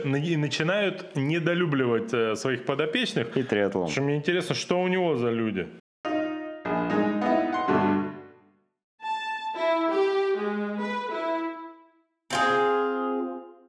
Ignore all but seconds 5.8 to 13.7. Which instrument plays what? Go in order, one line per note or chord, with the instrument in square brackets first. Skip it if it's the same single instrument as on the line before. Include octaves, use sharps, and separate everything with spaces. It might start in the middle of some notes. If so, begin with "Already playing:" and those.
[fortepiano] D#4 F4
A#1 G#4
G#3 D#4
B3 D#4 E4
F#5 C6
G2 B2 D3 A3
[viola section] A5
E4
G4
G#3
B4
E4
[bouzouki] C4 F4 G#4